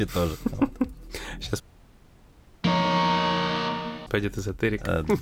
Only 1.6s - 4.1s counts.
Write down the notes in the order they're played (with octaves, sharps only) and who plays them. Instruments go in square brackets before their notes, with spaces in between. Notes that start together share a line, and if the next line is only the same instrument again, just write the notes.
[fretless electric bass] F3 B3 [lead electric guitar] A#3 C#5 [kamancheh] D#4